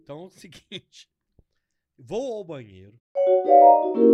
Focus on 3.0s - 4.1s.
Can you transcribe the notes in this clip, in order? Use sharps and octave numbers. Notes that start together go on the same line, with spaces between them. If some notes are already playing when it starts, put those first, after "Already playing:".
C#5 F#5
F#4
D#4 G4 B4 C#5 D5 F5
D5 D#5 A#5
D#4 F#4
A#3 C#4 E4 F#4 G4 A#4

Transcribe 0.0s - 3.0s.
Então é o seguinte. Vou ao banheiro.